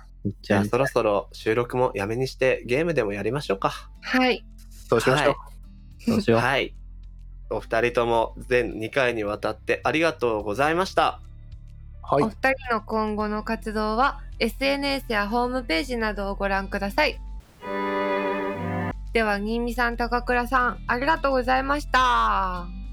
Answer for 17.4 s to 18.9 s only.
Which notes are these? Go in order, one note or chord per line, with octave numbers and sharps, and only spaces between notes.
G3 D4 G#4 B4
G2 F3 B3